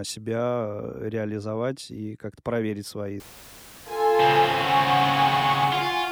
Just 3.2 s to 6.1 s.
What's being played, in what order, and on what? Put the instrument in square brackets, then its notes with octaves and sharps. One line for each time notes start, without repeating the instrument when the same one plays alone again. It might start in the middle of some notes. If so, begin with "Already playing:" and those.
[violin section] F4 A4 G#5
[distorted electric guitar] C#3 C4
[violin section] F#5 G#5 C#6
[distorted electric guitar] F4